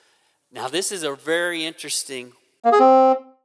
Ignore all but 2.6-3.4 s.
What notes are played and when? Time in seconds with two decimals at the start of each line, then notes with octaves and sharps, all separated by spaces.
2.65 A#3
2.72 G#4
2.79 C4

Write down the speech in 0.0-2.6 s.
Now, this is a very interesting